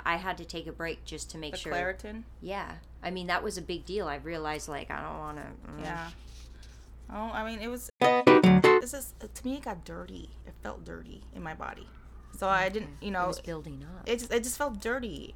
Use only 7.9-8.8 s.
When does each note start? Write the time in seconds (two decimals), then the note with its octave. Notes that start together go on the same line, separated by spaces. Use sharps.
8.02 B3 D#5
8.27 D#4 F#4 G4 B4
8.43 D2 F#3
8.64 F#4 A4 C6